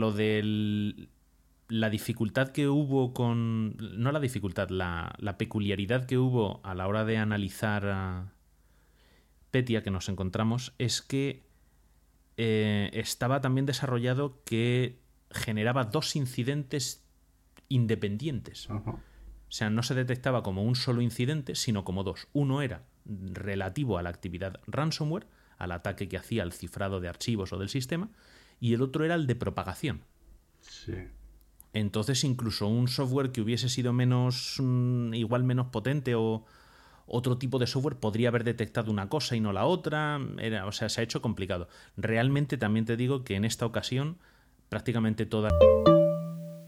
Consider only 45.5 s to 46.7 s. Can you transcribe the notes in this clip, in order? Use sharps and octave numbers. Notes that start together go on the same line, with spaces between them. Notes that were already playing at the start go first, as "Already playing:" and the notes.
Already playing: E2 D5
A3 C5
E3 D5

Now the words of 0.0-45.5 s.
lo de la dificultad que hubo con. No la dificultad, la, la peculiaridad que hubo a la hora de analizar a Petia que nos encontramos es que eh, estaba también desarrollado que generaba dos incidentes independientes. Ajá. O sea, no se detectaba como un solo incidente, sino como dos. Uno era relativo a la actividad ransomware, al ataque que hacía al cifrado de archivos o del sistema, y el otro era el de propagación. Sí. Entonces, incluso un software que hubiese sido menos. mm, igual menos potente o otro tipo de software podría haber detectado una cosa y no la otra. Era, o sea, se ha hecho complicado. Realmente también te digo que en esta ocasión prácticamente toda